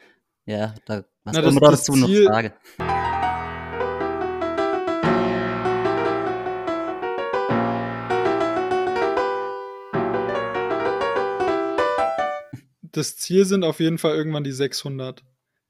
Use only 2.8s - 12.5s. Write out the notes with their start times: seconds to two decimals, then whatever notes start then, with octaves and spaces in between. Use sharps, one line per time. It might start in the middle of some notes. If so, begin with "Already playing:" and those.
Already playing: E1 E2 B2
2.89 G5 B5
3.05 A#5
3.13 G5
3.22 F#5 A#5
3.73 A#4
3.80 G4 B4
4.00 E4 G4
4.21 F#4
4.41 E4
4.58 E4 G4
4.73 F#4
4.87 E4
5.03 A#1 A#2 F#3
5.65 F#4
5.85 E4 G4
5.97 A#4
6.05 E4 G4
6.26 F#4
6.46 F#4
6.67 E4
6.88 F#4
7.02 F#4 A#4
7.18 A#4 C#5
7.33 G4 B4
7.49 A#1 A#2 A#3 C#4
8.10 F#4 A#4
8.25 E4 G4
8.40 E4
8.56 F#4
8.71 F#4
8.87 F#4
8.96 A#4
9.01 E4 G4
9.17 G4 B4
9.93 B1 A#2 F#3 E4 G4
10.14 G4 B4
10.29 D5
10.34 A#4 C#5
10.54 F#4 A#4
10.70 E4 G4
10.80 A#4
10.85 G4 B4
11.01 A#4 C#5
11.16 G4 B4
11.40 F#4
11.47 E4 G4
11.78 B4 D5
11.98 E5 G5
12.18 D5 F#5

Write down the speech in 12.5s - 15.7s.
Das Ziel sind auf jeden Fall irgendwann die 600.